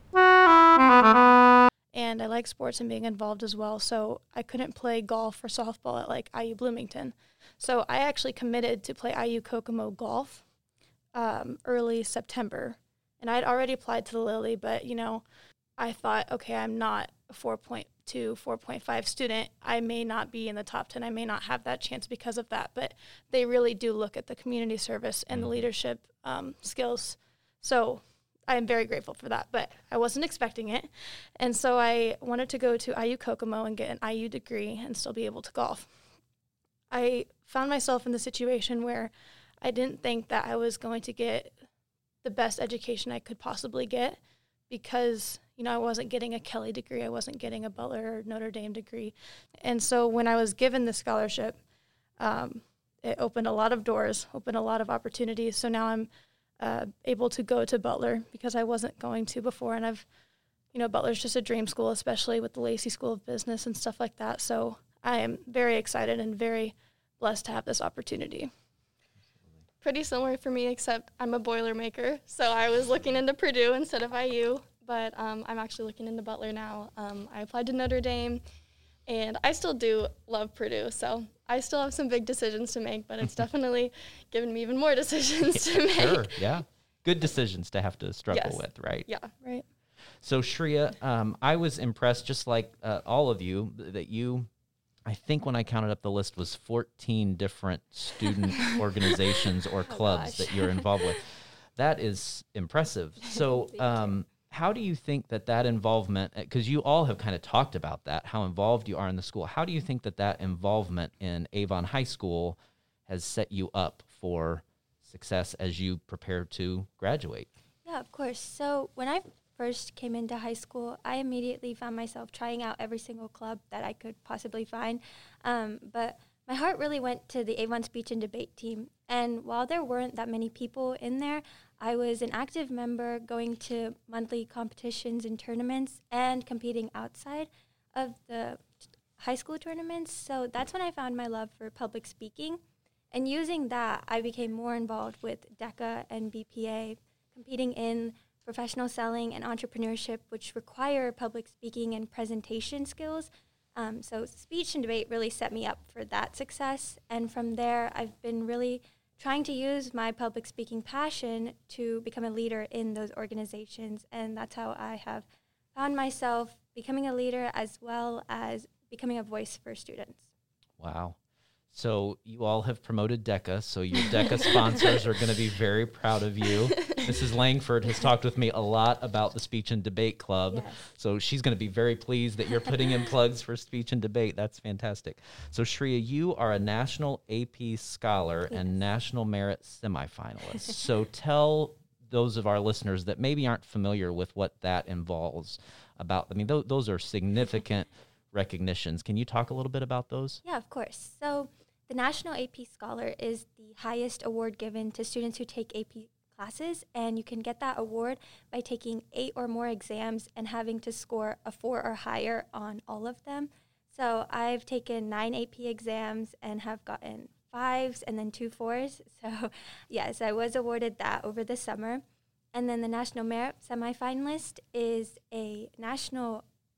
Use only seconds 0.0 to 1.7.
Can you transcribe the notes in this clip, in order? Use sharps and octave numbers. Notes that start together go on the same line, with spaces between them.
F#4
E4
C4
B3
A3
B3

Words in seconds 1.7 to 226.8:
and I like sports and being involved as well. So I couldn't play golf or softball at like IU Bloomington. So I actually committed to play IU Kokomo golf um, early September and I'd already applied to the Lilly, but you know, I thought, okay, I'm not a 4.2, 4.5 student. I may not be in the top 10. I may not have that chance because of that. But they really do look at the community service and the mm-hmm. leadership um, skills. So I'm very grateful for that, but I wasn't expecting it. And so I wanted to go to IU Kokomo and get an IU degree and still be able to golf. I found myself in the situation where I didn't think that I was going to get the best education I could possibly get because you know I wasn't getting a Kelley degree, I wasn't getting a Butler or Notre Dame degree, and so when I was given the scholarship, um, it opened a lot of doors, opened a lot of opportunities. So now I'm uh, able to go to Butler because I wasn't going to before, and I've, you know, Butler's just a dream school, especially with the Lacy School of Business and stuff like that. So I am very excited and very blessed to have this opportunity. Pretty similar for me, except I'm a Boilermaker. So I was looking into Purdue instead of IU, but um, I'm actually looking into Butler now. Um, I applied to Notre Dame, and I still do love Purdue. So I still have some big decisions to make, but it's definitely given me even more decisions to make. Sure, yeah. Good decisions to have to struggle Yes. with, right? Yeah. Right. So Shreya, um, I was impressed, just like uh, all of you, that you. I think when I counted up the list was 14 different student organizations or clubs gosh. that you're involved with. That is impressive. So, um, how do you think that that involvement? Because you all have kind of talked about that, how involved you are in the school. How do you think that that involvement in Avon High School has set you up for success as you prepare to graduate? Yeah, of course. So when I first came into high school, I immediately found myself trying out every single club that I could possibly find. Um, but my heart really went to the Avon Speech and Debate team. And while there weren't that many people in there, I was an active member going to monthly competitions and tournaments and competing outside of the high school tournaments. So that's when I found my love for public speaking. And using that, I became more involved with DECA and BPA, competing in professional selling and entrepreneurship, which require public speaking and presentation skills. Um, so, speech and debate really set me up for that success. And from there, I've been really trying to use my public speaking passion to become a leader in those organizations. And that's how I have found myself becoming a leader as well as becoming a voice for students. Wow. So you all have promoted DECA, so your DECA sponsors are going to be very proud of you. Mrs. Langford has talked with me a lot about the Speech and Debate Club, Yes. so she's going to be very pleased that you're putting in plugs for Speech and Debate. That's fantastic. So Shreya, you are a National AP Scholar and National Merit semifinalist. so tell those of our listeners that maybe aren't familiar with what that involves about. I mean, th- those are significant recognitions. Can you talk a little bit about those? Yeah, of course. So, the National AP Scholar is the highest award given to students who take AP classes, and you can get that award by taking eight or more exams and having to score a four or higher on all of them. So, I've taken nine AP exams and have gotten fives and then two fours. So, yes, I was awarded that over the summer. And then the National Merit semifinalist is a national